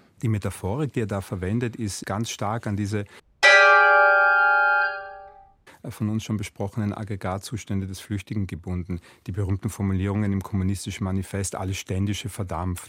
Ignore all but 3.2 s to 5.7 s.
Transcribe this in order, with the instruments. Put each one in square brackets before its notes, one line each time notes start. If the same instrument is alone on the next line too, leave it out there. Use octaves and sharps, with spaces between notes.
[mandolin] G4 G#4 D5 [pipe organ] G#5 F6 G6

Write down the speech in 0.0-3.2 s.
Die Metaphorik, die er da verwendet, ist ganz stark an diese